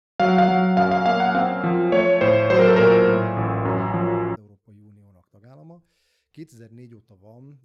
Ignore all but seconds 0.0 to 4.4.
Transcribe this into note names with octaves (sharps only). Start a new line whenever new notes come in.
F#3 F5
F#5
F5
F#3
F#2 F5
F5
A#3 F5
F#5
C4 F5
F3
A3 C#5
A2 C5
F#3 C5
A#4
A4
A#2 A#4
A2
A1
F#2
F3